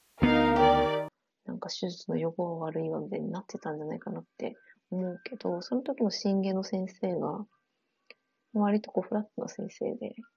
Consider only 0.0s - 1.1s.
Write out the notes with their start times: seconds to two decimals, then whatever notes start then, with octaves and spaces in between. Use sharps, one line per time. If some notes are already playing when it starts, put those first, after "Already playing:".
0.22 D2 B3 D#4 A#4 F5
0.56 D#3 G4 D5